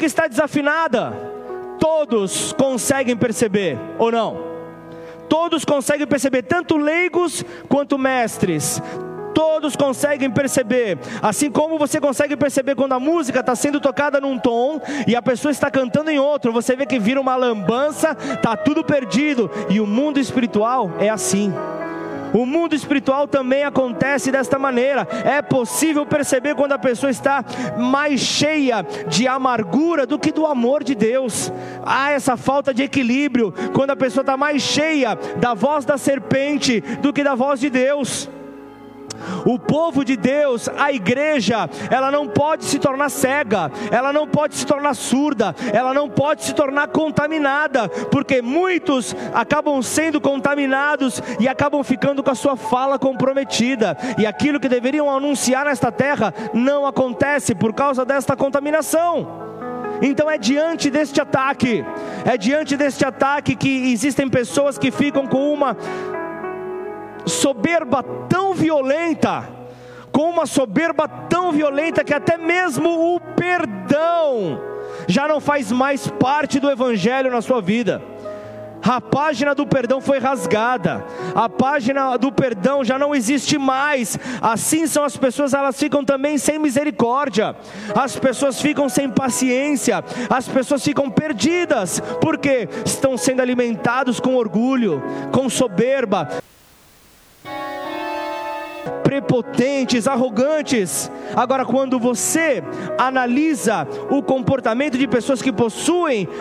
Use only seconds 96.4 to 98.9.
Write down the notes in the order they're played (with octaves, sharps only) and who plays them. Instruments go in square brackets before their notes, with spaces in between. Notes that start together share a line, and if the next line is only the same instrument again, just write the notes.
[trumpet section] C#4 [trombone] D#4 [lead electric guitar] F#4 [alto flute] D5
[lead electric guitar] D#4 [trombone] F4 [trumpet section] E5 A5